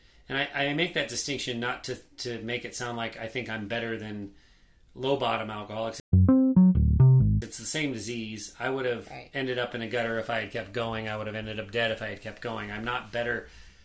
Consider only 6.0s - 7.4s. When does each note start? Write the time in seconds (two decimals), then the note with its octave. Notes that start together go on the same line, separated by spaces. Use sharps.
6.13 F#2
6.28 C4
6.56 F#3
6.75 D1
7.00 C3
7.20 G#1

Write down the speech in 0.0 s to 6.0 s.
And I, I make that distinction not to, to make it sound like i think i'm better than low bottom alcoholics.